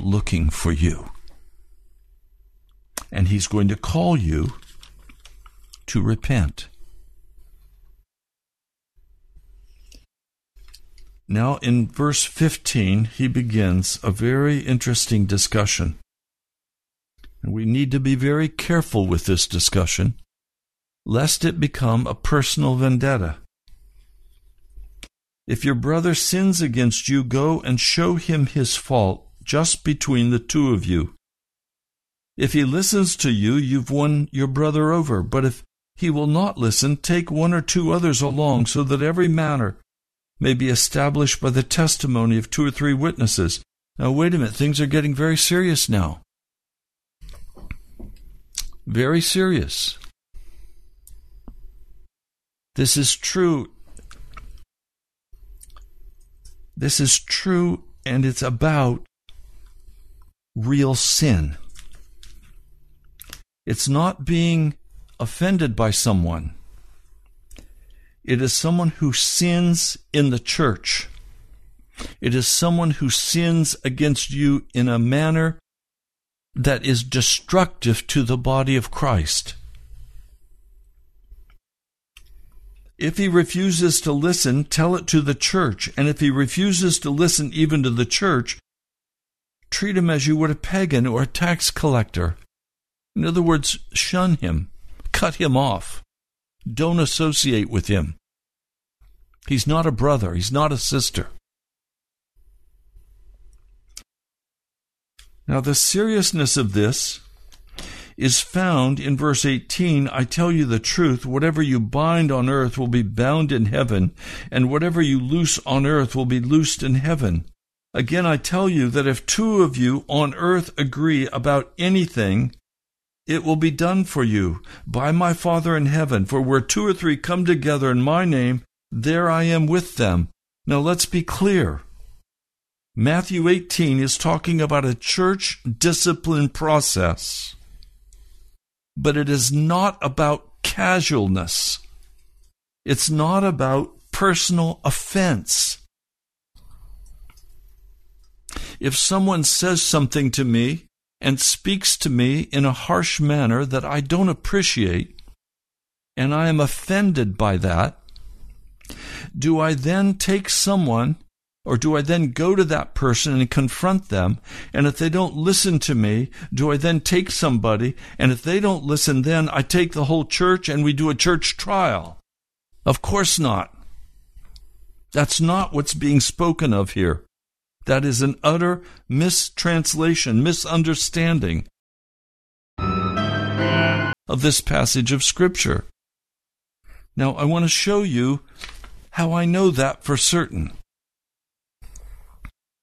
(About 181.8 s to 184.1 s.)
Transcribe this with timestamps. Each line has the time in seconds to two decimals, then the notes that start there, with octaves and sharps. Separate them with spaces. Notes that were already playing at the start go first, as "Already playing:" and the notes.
182.79 D2 G2 F#3 D#6 E6
183.17 G#2 D3 E5 G6
183.58 C3 E3 E4 C6 F#6